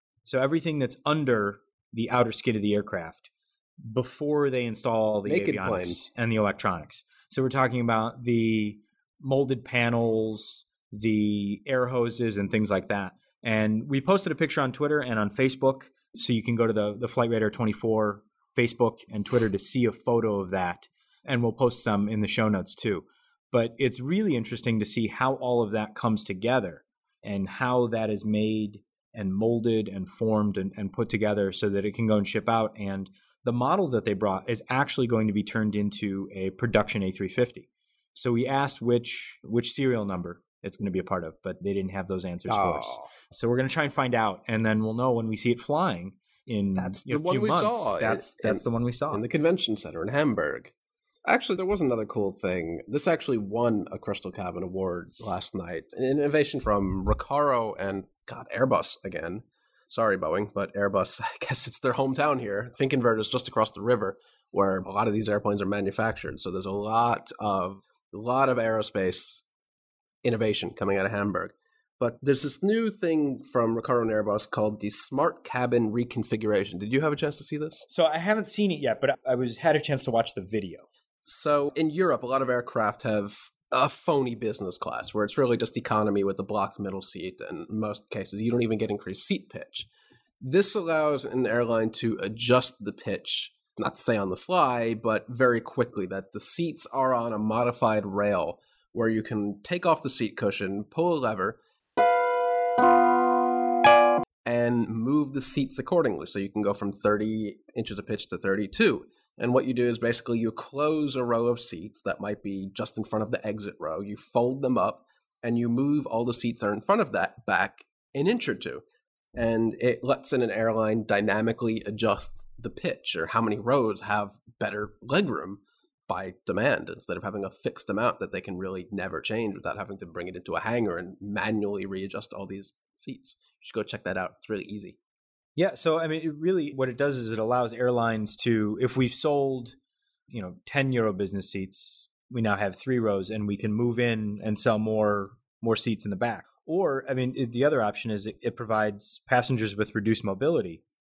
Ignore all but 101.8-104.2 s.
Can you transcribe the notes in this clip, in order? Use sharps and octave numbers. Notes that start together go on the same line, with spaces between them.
B4 F5
B3 F4
D5 G#5